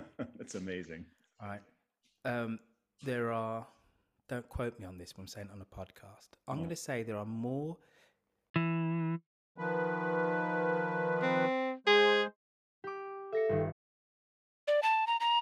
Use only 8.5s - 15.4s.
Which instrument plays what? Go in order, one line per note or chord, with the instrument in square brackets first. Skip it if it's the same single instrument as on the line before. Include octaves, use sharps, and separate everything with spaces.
[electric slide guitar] E3
[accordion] D#3 F3 B4
[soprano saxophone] C4
[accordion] G#3 C5 [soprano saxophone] G#4
[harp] G4 D6
[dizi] A4 [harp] E5 A#6 C#7
[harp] G1 D#3
[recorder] D5
A5
A#5
A#5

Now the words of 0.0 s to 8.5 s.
That's amazing. All right. Um, there are, don't quote me on this, but I'm saying on a podcast. I'm oh. going to say there are more